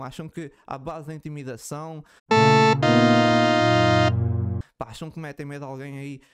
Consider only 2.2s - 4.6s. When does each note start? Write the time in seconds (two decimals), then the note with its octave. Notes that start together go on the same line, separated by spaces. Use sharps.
2.31 A#2 C#3 A3 A4
2.83 A#2 A#3 B3 D#4 F4
3.57 F#2 A#2